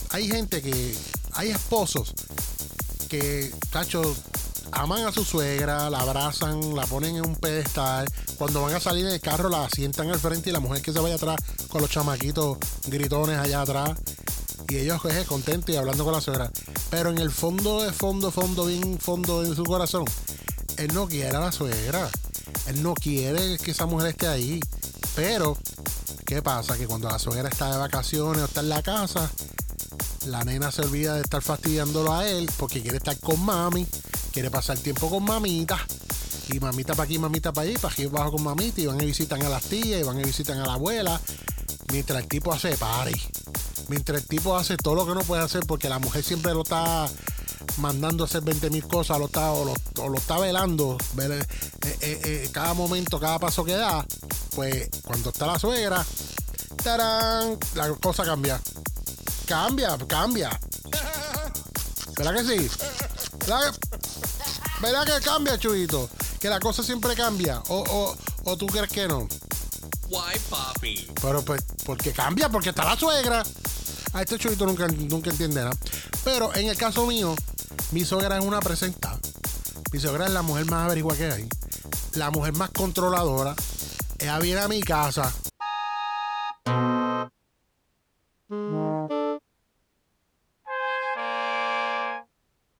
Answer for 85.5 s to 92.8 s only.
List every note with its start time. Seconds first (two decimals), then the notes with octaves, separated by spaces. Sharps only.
85.61 G#5 A#5 D#6
86.66 B2 A4 C5 D#5
88.51 G#3
88.67 D#3
89.10 D4 A4
90.67 C5 G#5
91.16 A#3 C5 D5 G#5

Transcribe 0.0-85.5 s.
Hay gente que, hay esposos que, cacho, aman a su suegra, la abrazan, la ponen en un pedestal. Cuando van a salir del carro, la sientan al frente y la mujer que se vaya atrás con los chamaquitos gritones allá atrás. Y ellos eh, contentos y hablando con la suegra. Pero en el fondo, de fondo, fondo, bien fondo de su corazón, él no quiere a la suegra. Él no quiere que esa mujer esté ahí. Pero, ¿qué pasa? Que cuando la suegra está de vacaciones o está en la casa, la nena se olvida de estar fastidiándolo a él porque quiere estar con mami, quiere pasar tiempo con mamita. Y mamita para aquí, mamita para allí, para aquí bajo con mamita. Y van y visitan a las tías, y van y visitan a la abuela. Mientras el tipo hace party. Mientras el tipo hace todo lo que no puede hacer porque la mujer siempre lo está mandando a hacer 20 mil cosas, lo está, o, lo, está velando, eh, eh, eh, cada momento, cada paso que da. Pues cuando está la suegra, ¡tarán! la cosa cambia. Cambia, cambia. ¿Verdad que sí? ¿Verdad que, ¿verdad que cambia, Chuito? Que la cosa siempre cambia. O, o, o tú crees que no. Why, papi? Pero pues, porque cambia, porque está la suegra. A este chulito nunca, nunca entiende nada. Pero en el caso mío, mi suegra es una presentada. Mi suegra es la mujer más averigua que hay. La mujer más controladora. Ella viene a mi casa.